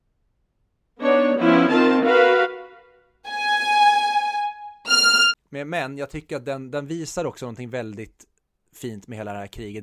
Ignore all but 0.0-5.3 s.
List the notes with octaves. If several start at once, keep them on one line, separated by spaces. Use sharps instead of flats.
B3 D4 D#4 C#5
F3 B3 C#4 E4
D#3 C4 F4 A5
F#4 A#4 B4 F5
G#5
F6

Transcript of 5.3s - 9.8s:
men, men jag tycker att den, den visar också någonting väldigt fint med hela det här kriget.